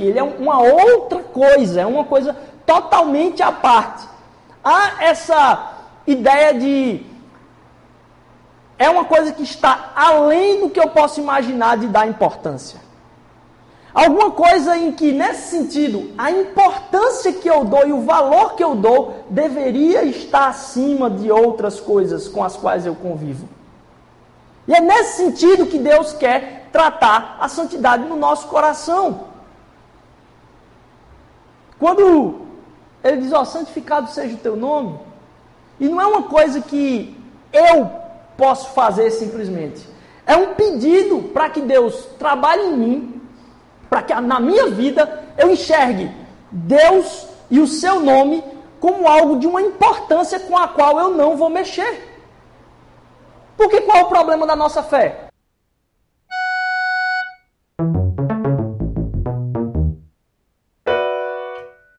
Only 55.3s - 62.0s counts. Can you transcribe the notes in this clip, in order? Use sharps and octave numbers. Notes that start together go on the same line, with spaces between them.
F#5 F#6
E3
F#2
C#3
A3
C#3
A2
A1
A1
F1
B2
A#2
D#2
F#4 B4 D5 E5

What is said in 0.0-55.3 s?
Ele é uma outra coisa, é uma coisa totalmente à parte. Há essa ideia de é uma coisa que está além do que eu posso imaginar de dar importância. Alguma coisa em que, nesse sentido, a importância que eu dou e o valor que eu dou deveria estar acima de outras coisas com as quais eu convivo. E é nesse sentido que Deus quer tratar a santidade no nosso coração. Quando ele diz, ó, santificado seja o teu nome, e não é uma coisa que eu posso fazer simplesmente. É um pedido para que Deus trabalhe em mim, para que na minha vida eu enxergue Deus e o seu nome como algo de uma importância com a qual eu não vou mexer. Porque qual é o problema da nossa fé?